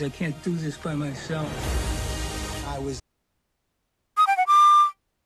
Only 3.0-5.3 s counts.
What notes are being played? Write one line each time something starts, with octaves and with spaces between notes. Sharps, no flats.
D#6
G5
F#5
D6